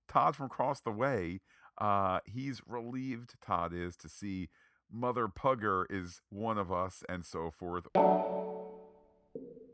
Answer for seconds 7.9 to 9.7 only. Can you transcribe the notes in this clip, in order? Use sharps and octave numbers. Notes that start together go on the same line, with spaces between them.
F#3 A3 D4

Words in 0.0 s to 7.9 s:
Todd from across the way. Uh, he's relieved. Todd is to see Mother Pugger is one of us, and so forth.